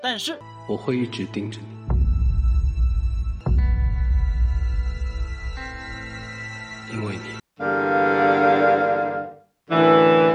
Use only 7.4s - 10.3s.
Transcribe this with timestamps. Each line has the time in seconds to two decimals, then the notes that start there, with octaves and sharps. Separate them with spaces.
7.59 E2 G2 D3 G3 A#3 F5
9.70 F#2 A2 D3 E3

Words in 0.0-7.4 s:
但是我会一直盯着你，因为你